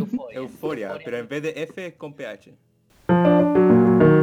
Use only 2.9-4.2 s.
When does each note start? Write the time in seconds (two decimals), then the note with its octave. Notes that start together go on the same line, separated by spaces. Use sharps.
3.09 F3
3.25 D4
3.40 D4
3.55 F#3
3.70 A#2
3.85 F#3
4.00 D#3